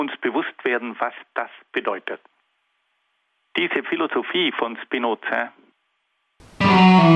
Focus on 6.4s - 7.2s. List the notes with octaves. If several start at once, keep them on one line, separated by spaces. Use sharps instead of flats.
G3
F#3
E3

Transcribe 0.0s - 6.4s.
uns bewusst werden, was das bedeutet. Diese Philosophie von Spinoza,